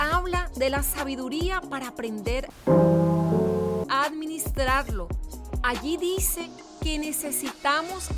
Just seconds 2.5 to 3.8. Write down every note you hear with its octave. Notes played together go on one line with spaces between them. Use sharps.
F#2 E3 G3 C5
F#2 F#3 A3